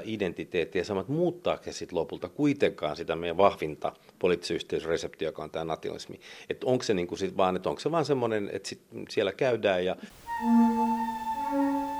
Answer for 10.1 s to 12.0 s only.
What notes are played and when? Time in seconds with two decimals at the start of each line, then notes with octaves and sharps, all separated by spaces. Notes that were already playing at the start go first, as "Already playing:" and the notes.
10.27 A#5
10.37 A#3 A5
10.97 A#5
11.01 A5
11.33 C#4
11.60 A#5
11.64 A5